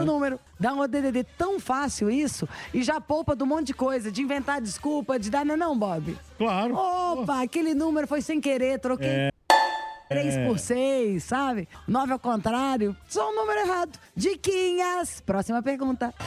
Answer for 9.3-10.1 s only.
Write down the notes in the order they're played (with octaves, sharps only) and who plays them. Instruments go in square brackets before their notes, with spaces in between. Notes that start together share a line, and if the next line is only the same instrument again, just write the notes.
[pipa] A5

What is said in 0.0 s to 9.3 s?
número. Dá um ODDD tão fácil isso e já poupa de um monte de coisa, de inventar desculpa, de dar, não, é não, Bob? Claro. Opa, aquele número foi sem querer, troquei É.